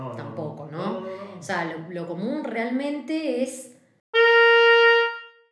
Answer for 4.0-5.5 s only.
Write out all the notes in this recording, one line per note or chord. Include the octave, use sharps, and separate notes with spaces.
A#4